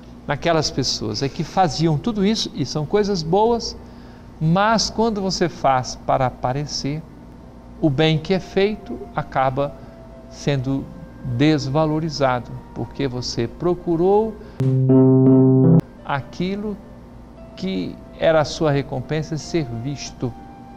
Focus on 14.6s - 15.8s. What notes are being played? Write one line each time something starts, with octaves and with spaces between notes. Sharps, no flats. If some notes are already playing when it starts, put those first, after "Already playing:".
Already playing: C3
C3
C3
E3